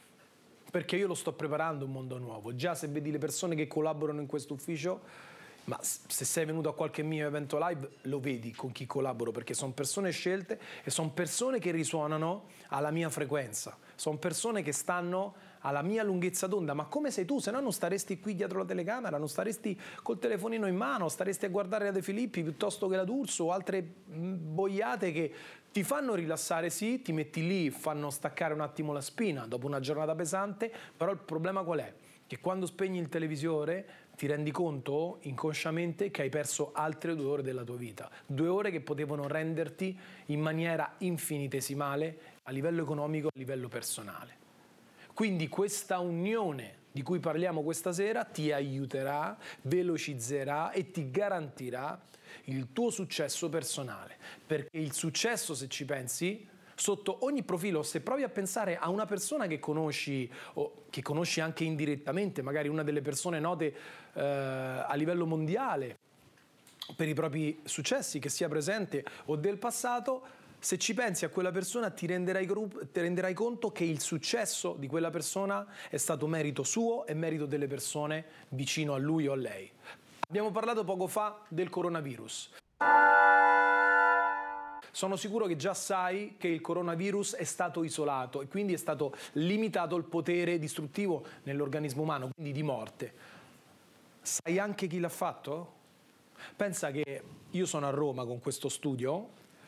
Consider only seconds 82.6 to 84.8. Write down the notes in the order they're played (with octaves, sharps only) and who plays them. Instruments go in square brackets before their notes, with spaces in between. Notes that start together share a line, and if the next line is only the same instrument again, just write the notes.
[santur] D4 G#5 [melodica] B4 F5 A5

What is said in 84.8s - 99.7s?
Sono sicuro che già sai che il coronavirus è stato isolato e quindi è stato limitato il potere distruttivo nell'organismo umano, quindi di morte. Sai anche chi l'ha fatto? Pensa che io sono a Roma con questo studio